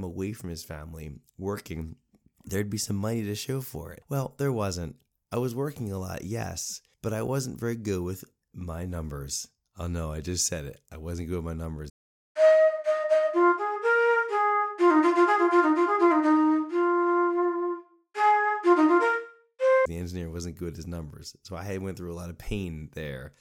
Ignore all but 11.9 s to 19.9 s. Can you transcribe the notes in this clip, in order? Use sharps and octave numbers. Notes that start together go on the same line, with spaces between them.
D#5
D#5
D#5
F4
G#4
A#4
G#4
F4
D#4
F4
F4
G#4
F4
F4
D#4
F4
G#4
F4
D#4
D#4
F4
G#4
F4
D#4
F4
A#4
C5